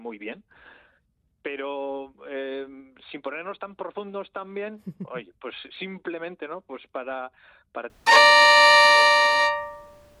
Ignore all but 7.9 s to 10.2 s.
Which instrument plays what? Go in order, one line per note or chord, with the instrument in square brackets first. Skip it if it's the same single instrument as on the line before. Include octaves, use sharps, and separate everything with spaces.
[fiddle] D5 A#5